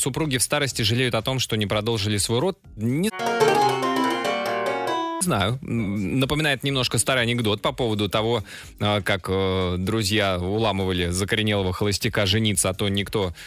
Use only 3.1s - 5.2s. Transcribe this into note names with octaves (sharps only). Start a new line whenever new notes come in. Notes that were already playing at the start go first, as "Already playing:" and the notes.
Already playing: F#3
A#3
A#4
D#3 A4
G4
G#4
C3
F#4
C4 F4
E4
A#2
F4
G3 F#4
A#2
C#4
E4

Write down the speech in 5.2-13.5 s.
знаю. Напоминает немножко старый анекдот по поводу того, а, как э, друзья уламывали закоренелого холостяка жениться, а то никто